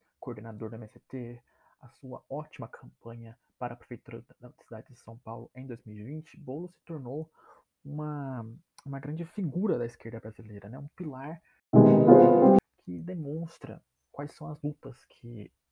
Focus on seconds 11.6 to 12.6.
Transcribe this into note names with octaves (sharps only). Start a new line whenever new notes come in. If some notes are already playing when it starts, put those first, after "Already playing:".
C3 D#3 G#3 B3 D#4
B3 F4 G#4 C5
G3 C4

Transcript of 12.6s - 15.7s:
que demonstra quais são as lutas que